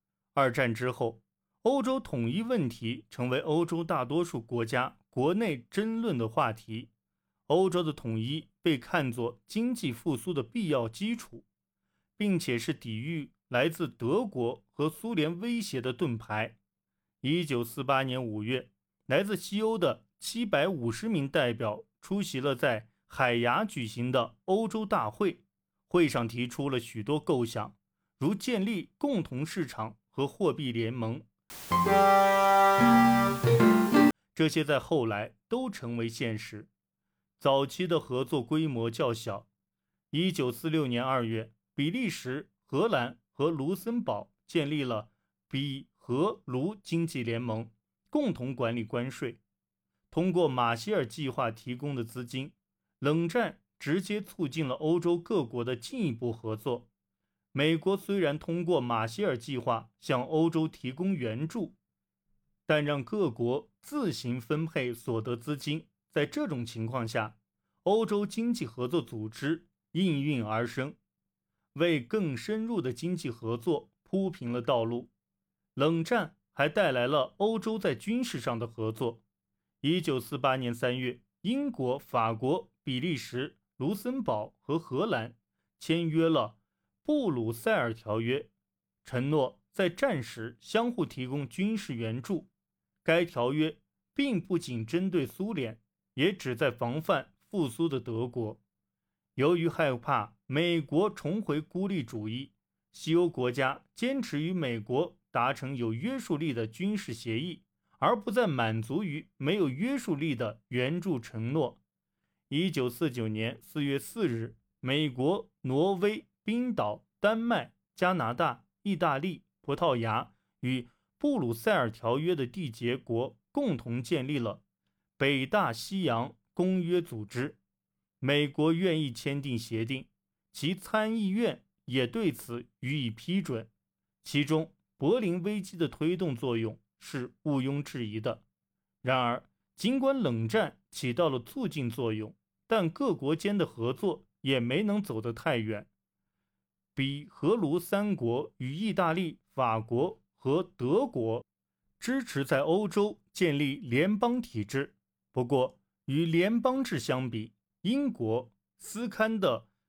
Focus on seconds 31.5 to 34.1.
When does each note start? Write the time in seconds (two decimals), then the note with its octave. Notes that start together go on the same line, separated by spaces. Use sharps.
31.71 F2 C6
31.86 G3 G4 G#4
32.78 C2 A#3
33.44 B2 A#4
33.60 G3 A3 F4
33.92 A#3 D4 G4